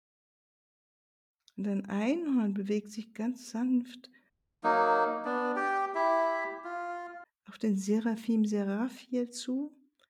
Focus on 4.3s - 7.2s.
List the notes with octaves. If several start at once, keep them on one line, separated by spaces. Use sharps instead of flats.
F#3 A#3 D#4
B3 D4
G4 G5
E4 G4 E5
F4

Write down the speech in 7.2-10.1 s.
auf den Seraphim Seraphiel zu,